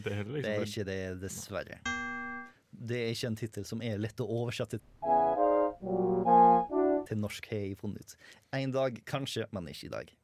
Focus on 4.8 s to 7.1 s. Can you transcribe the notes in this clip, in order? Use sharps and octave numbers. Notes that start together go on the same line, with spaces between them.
E2 C#3 B3 E5 G#5
D#4 G#4 C5 D5 F5
A#2 F#3 G3
F3 A#3 G#5
D4 E4 F#4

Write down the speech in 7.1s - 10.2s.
til norsk, har jeg funnet ut. En dag kanskje, men ikke i dag.